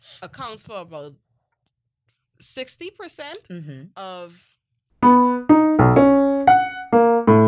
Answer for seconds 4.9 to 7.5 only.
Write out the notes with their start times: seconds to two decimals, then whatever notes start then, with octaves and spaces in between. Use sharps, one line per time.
5.03 B3
5.49 D#4
5.79 B1
5.96 C#4
6.47 F#5
6.92 A#3
7.27 A2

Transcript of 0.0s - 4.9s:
accounts for about sixty percent hmm of